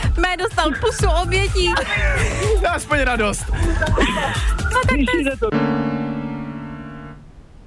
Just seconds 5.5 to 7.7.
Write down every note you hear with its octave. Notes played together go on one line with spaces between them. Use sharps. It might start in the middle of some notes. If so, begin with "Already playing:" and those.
D3 A3 A#3 C#4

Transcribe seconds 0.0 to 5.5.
mé dostal pusu obětí. Aspoň radost. Slyšíte to?